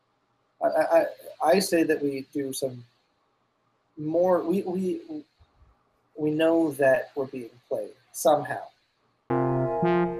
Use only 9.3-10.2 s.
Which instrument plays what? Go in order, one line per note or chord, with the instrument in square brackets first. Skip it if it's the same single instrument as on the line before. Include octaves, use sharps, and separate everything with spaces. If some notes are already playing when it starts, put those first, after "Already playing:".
Already playing: [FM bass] C3 [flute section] F4 A#4 E5 G#5
[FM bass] F3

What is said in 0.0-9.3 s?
I, I, I say that we do some more. We, we, we know that we're being played somehow.